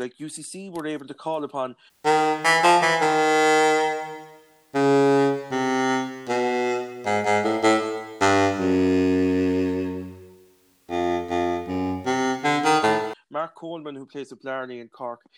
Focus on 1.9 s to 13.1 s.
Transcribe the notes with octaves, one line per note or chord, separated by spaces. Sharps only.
D#3
E3
F3
E3
D#3
C#3
C3
B2
G#2
G#2
A2
A2
G2
F#2
F2
F2
F#2
C3
D3
D#3
A2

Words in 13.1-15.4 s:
Mark Coleman, who plays at Blarney and Cork,